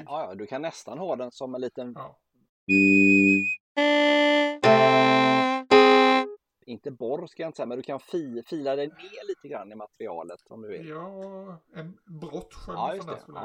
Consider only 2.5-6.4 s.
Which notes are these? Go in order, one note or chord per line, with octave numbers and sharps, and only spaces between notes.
G2 D#7
D4
C3 A3 C4
C4 G#4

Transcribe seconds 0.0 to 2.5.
Ja, ja, du kan nästan ha den som en liten, Ja.